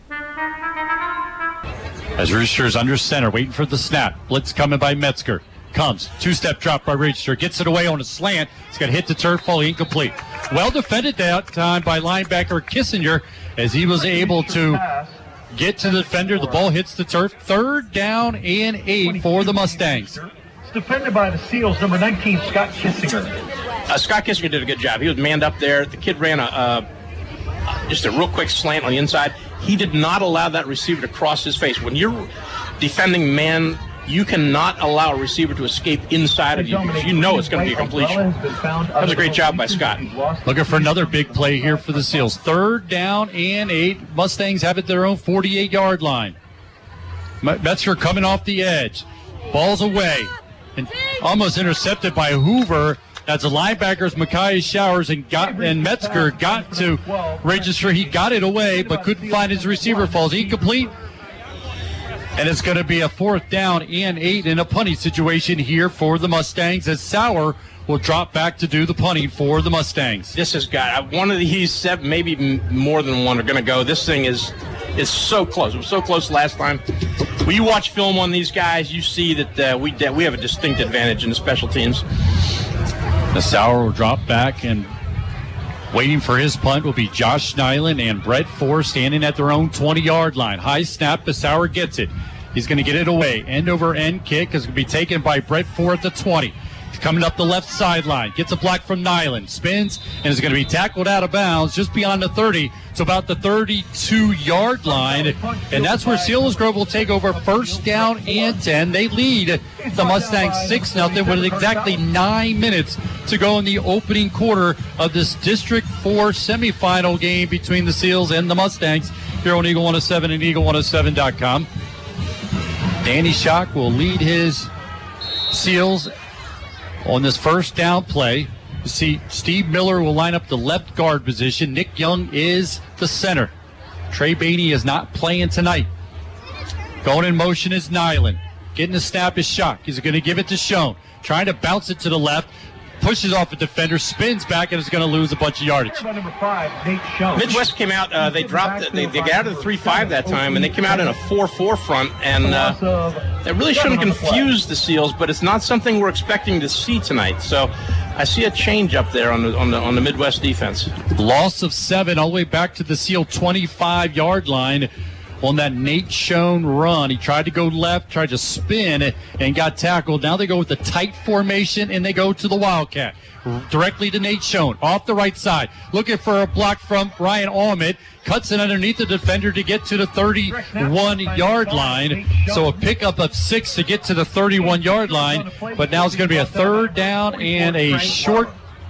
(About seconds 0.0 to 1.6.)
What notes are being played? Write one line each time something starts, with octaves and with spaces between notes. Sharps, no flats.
D4
D#4
E4
D#4
E4
F4
E4